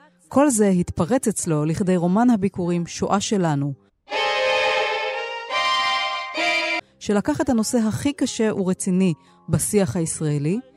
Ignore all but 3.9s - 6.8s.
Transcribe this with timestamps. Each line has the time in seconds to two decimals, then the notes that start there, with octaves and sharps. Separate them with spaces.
4.13 G#4 A4 C5 D5 D#5 G#5
5.13 A#4
5.50 D#5 F5 G5 C6 D6
6.35 E4 D#5 F5 C7 D7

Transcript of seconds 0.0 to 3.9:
כל זה התפרץ אצלו לכדי רומן הביקורים שואה שלנו,